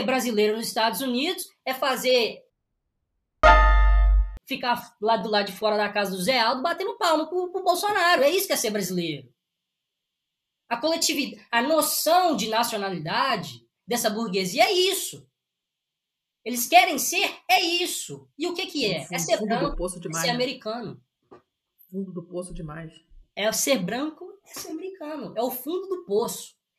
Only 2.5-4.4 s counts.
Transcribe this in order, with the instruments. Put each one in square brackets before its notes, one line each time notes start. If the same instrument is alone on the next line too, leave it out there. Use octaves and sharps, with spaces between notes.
[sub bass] G1 [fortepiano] D#5 F5 A5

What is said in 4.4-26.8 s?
ficar lá do lado de fora da casa do Zé Aldo batendo palma pro, pro Bolsonaro. É isso que é ser brasileiro. A coletividade, a noção de nacionalidade dessa burguesia é isso. Eles querem ser, é isso. E o que que é? É ser branco, é ser americano. Fundo do poço demais. É ser branco é ser americano. É o fundo do poço.